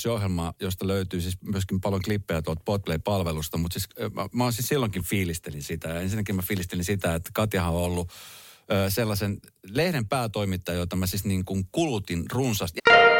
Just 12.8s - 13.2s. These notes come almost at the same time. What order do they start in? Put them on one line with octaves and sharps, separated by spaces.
A#4 F5 D#5